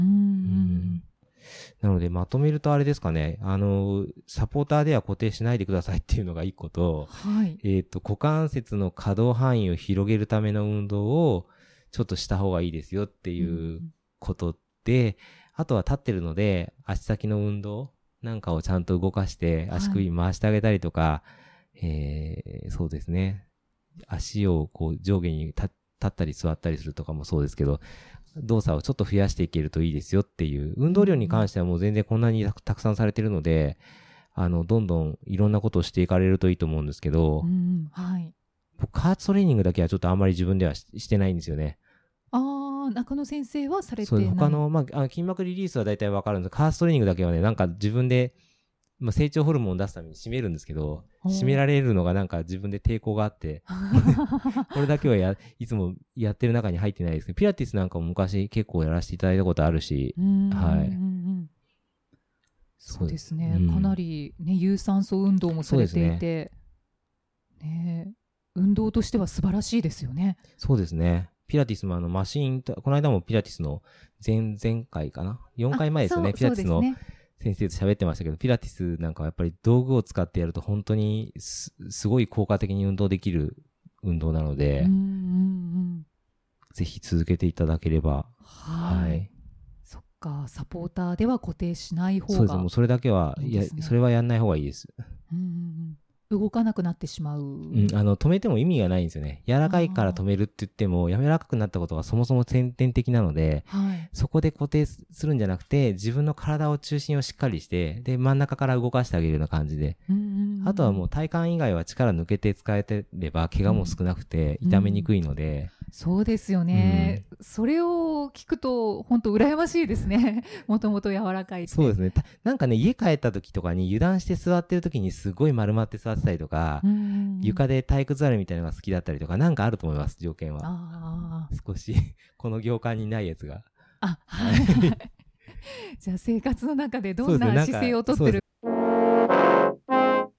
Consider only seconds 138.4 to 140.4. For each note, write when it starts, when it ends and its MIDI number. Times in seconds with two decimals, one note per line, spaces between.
138.65 139.24 42
138.65 139.24 45
138.65 139.24 57
138.65 139.24 58
139.28 139.67 37
139.28 139.67 46
139.28 139.67 49
139.28 139.67 52
139.28 139.67 54
139.28 139.67 72
139.90 140.20 34
139.90 140.20 44
139.90 140.20 56
139.90 140.20 60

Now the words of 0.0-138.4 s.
ーん。なので、まとめるとあれですかね。あの、サポーターでは固定しないでくださいっていうのが一個と、はい。えっ、と、股関節の可動範囲を広げるための運動を、ちょっとした方がいいですよっていうことで、あとは立ってるので、足先の運動なんかをちゃんと動かして、足首回してあげたりとか、えー、そうですね。足をこう上下に立立ったり座ったりするとかもそうですけど、動作をちょっと増やしていけるといいですよっていう、運動量に関してはもう全然こんなにたたくさんされてるので、あの、どんどんいろんなことをしていかれるといいと思うんですけど、うん。はい。僕、カーツトレーニングだけはちょっとあんまり自分ではししてないんですよね。ああ、中野先生はされてそうない。他の、まあ、筋膜リリースは大体わかるんですカーストレーニングだけはね、なんか自分で、まあ、成長ホルモンを出すために締めるんですけど、締められるのがなんか自分で抵抗があって、これだけはや、いつもやってる中に入ってないですけど、ピラティスなんかも昔結構やらせていただいたことあるし、うんはいそうですね。うんかなりね、有酸素運動もされていて、ね運動としては素晴らしいですよね。そうですね。ピラティスもあのマシンと、この間もピラティスの 前々回かな ?4 回前ですよね。あピラティスのそうそうですね先生と喋ってましたけど、ピラティスなんかはやっぱり道具を使ってやると本当にすすごい効果的に運動できる運動なので、うんうんうん。ぜひ続けていただければ。はい。はい。そっか、サポーターでは固定しない方が。そうです。もうそれだけは、いやそれはやんない方がいいです。うんうんうん動かなくなってしまう。うん、あの、止めても意味がないんですよね。柔らかいから止めるって言っても、柔らかくなったことがそもそも先天的なので、はい。そこで固定するんじゃなくて、自分の体を中心をしっかりして、で、真ん中から動かしてあげるような感じで。あとはもう体幹以外は力抜けて使えてれば、怪我も少なくて、痛めにくいので、そうですよね。それを聞くと、本当羨ましいですね。もともと柔らかいって。そうですね。たなんかね、家帰った時とかに油断して座ってる時にすごい丸まって座ってたりとか、うんうんうん床で体育座りみたいなのが好きだったりとか、なんかあると思います、条件は。あ少し、この業界にないやつが。あ。あ、はい。じゃあ生活の中でどんな姿勢をとってそうですね。